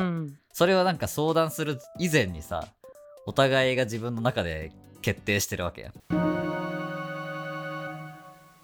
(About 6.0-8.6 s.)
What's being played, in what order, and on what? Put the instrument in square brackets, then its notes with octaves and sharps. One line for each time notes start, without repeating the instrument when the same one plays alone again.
[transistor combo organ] D#3 C#5 F#5 [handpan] F3 D#4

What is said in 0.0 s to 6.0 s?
うんそれをなんか相談する以前にさ、お互いが自分の中で決定してるわけや。